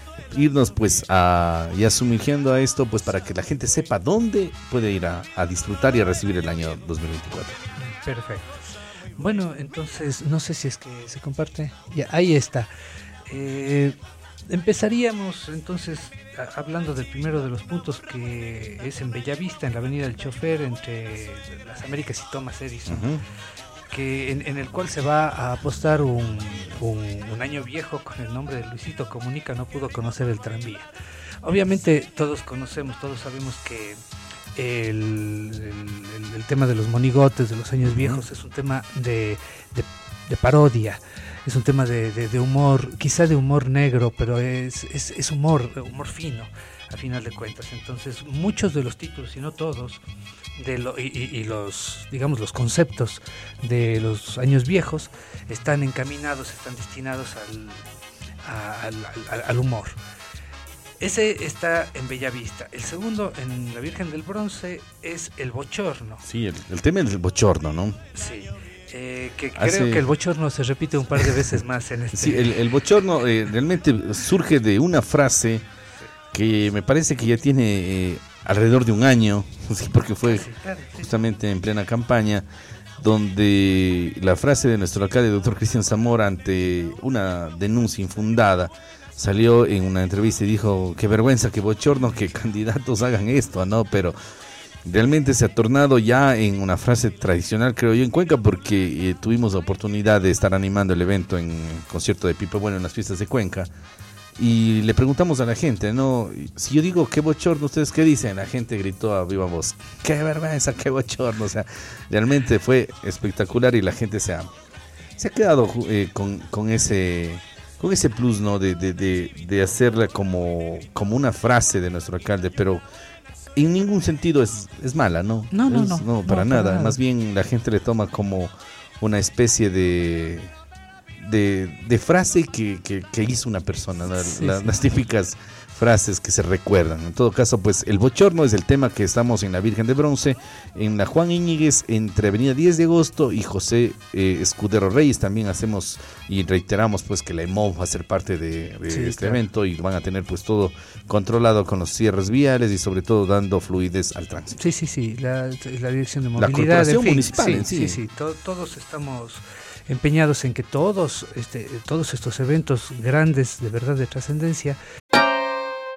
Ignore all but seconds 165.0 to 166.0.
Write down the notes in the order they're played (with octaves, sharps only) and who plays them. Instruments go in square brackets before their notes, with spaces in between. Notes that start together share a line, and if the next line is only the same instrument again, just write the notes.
[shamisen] C#4 [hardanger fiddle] C5 [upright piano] E5 D6 [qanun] G5 A#5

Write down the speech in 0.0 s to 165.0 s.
irnos pues a, ya sumergiendo a esto pues para que la gente sepa dónde puede ir a disfrutar y a recibir el año 2024. Perfecto. Bueno, entonces, no sé si es que se comparte. Ya, ahí está. Eh, empezaríamos entonces a- hablando del primero de los puntos que es en Bellavista, en la Avenida del Chofer, entre las Américas y Thomas Edison. que en, en el cual se va a apostar un, un- un año viejo con el nombre de Luisito Comunica, no pudo conocer el tranvía. Obviamente todos conocemos, todos sabemos que el, el- el- el tema de los monigotes, de los años viejos, es un tema de, de- de parodia, es un tema de, humor, quizá de humor negro, pero es, es, es humor, humor fino, a final de cuentas. Entonces, muchos de los títulos, y no todos, de lo- y, y- y los, digamos, los conceptos de los años viejos están encaminados, están destinados al, a- al- al- al humor. Ese está en Bellavista. El segundo, en la Virgen del Bronce, es el bochorno. Sí, el, el tema es el bochorno, ¿no? Sí. Eh, que Hace- creo que el bochorno se repite un par de veces más en este. Sí, el, el bochorno eh, realmente surge de una frase que me parece que ya tiene eh, alrededor de un año, porque fue claro, sí. justamente en plena campaña, donde la frase de nuestro alcalde, doctor Cristian Zamora, ante una denuncia infundada, salió en una entrevista y dijo, qué vergüenza, qué bochorno que candidatos hagan esto, ¿no? Pero realmente se ha tornado ya en una frase tradicional, creo yo, en Cuenca, porque eh, tuvimos la oportunidad de estar animando el evento en concierto de Pipe Bueno en las fiestas de Cuenca. Y le preguntamos a la gente, ¿no? Si yo digo qué bochorno, ¿ustedes qué dicen? La gente gritó a viva voz, qué vergüenza, qué bochorno. O sea, realmente fue espectacular y la gente se ha, se ha quedado eh, con, con ese con ese plus, ¿no? De, de, de, de hacerla como, como una frase de nuestro alcalde, pero en ningún sentido es, es mala, ¿no? No, no, Es- no. para No, para nada. nada. Más bien la gente le toma como una especie de de, de frase que, que- que hizo una persona, La- sí. las típicas frases que se recuerdan. En todo caso, pues el bochorno es el tema que estamos en la Virgen de Bronce, en la Juan Íñiguez, entre Avenida 10 de Agosto y José eh, Escudero Reyes. También hacemos y reiteramos pues que la EMOV va a ser parte de, de Sí, este claro. evento y van a tener pues todo controlado con los cierres viales y sobre todo dando fluidez al tránsito. Sí, sí, sí, la, la dirección de La movilidad. corporación en fin, municipal sí, en sí. sí, sí, to- todos estamos empeñados en que todos, este, todos estos eventos grandes, de verdad de trascendencia,